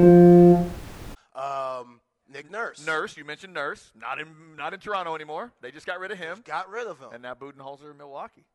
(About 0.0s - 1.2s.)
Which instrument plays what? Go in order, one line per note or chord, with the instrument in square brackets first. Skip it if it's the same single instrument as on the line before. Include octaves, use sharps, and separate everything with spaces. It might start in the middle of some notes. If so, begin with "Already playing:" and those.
Already playing: [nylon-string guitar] F3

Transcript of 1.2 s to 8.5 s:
Um, Nick Nurse. Nurse. You mentioned Nurse. Not in not in Toronto anymore. They just got rid of him. Got rid of him. And now Budenholzer in Milwaukee.